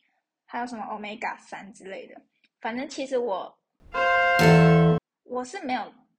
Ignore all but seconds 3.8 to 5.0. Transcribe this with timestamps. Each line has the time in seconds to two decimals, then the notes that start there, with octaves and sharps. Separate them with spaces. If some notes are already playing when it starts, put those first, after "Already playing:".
3.93 C5 F5
4.39 E2 A4 E5